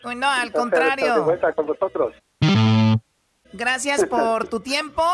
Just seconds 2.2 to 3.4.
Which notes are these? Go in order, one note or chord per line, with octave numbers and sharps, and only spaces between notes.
D#3
G3
A2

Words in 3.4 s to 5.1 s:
Gracias por tu tiempo.